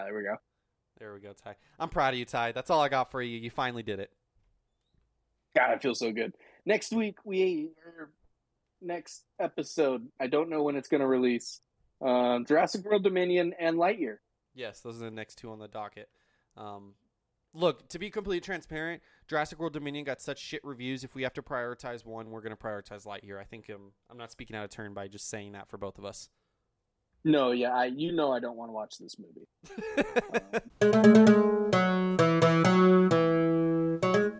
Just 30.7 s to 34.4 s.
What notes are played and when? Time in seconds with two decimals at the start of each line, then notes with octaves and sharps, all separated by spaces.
30.81 G#3
30.93 A3
31.04 G#3
31.15 A3
31.27 G#3
31.73 F#3
32.19 E3
32.42 E3
32.65 F#3
33.11 E3
34.03 F#3
34.14 G#3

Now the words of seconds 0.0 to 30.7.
There we go. There we go, Ty. I'm proud of you, Ty. That's all I got for you. You finally did it. God, I feel so good. Next week we next episode. I don't know when it's going to release. Um, Jurassic World Dominion and Lightyear. Yes, those are the next two on the docket. Um, look, to be completely transparent, Jurassic World Dominion got such shit reviews. If we have to prioritize one, we're going to prioritize Lightyear. I think um, I'm not speaking out of turn by just saying that for both of us. No, yeah, I you know I don't want to watch this movie.